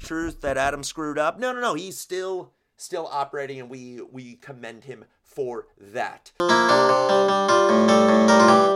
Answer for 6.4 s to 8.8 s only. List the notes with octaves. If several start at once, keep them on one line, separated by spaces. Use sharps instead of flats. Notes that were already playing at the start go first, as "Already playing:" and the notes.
Already playing: F3
A#3 E4
C3 D4
C3
G3
G3
G3 F4
A2
G3 A4
A2
G3 A#4
F4
E3 G4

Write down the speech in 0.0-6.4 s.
truth that Adam screwed up. No, no, no. He's still still operating, and we we commend him for that.